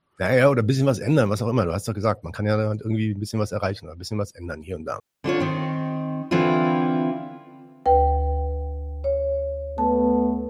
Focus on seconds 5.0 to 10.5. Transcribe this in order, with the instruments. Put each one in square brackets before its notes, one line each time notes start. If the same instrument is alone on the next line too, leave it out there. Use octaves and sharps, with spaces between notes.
[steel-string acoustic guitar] D3 D4 F4 C#5
D#3 C4
D3 E3 C4 D4 E4 F4
[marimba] D2 B4 G5
C#5
[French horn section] A3 B3 [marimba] A5